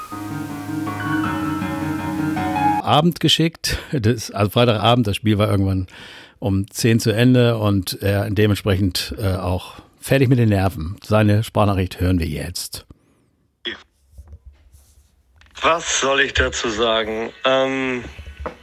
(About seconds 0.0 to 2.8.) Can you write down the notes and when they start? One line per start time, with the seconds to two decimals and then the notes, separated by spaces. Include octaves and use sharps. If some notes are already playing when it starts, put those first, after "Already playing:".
Already playing: D#6
0.12 G#2
0.30 D#3
0.50 G#2
0.68 D#3
0.86 G#2 C#6
1.00 F#6
1.05 D#3
1.12 F#6
1.24 F#2 E6
1.42 D#3
1.61 F#2
1.81 D#3
1.99 F#2
2.18 D#3
2.36 F#2 F#5
2.55 D#3 G#5